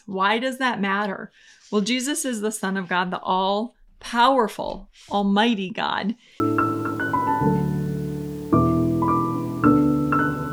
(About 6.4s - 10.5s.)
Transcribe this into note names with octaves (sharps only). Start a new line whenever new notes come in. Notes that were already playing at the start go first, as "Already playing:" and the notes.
Already playing: A2 A3 D4 E6
E6
E6
F#6
B5
A5
D2 D3 F#3 A3 A5
E1 E2 E3 B3 E4 D6
B5
D6
D2 D3 B3 D4 E6
E6
F#6